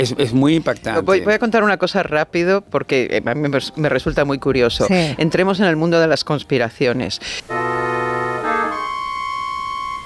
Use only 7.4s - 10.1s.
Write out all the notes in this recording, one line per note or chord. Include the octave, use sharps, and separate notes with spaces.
B2 F4 A4 D#5
A#3 D#4 G#4 A4
C6 C#6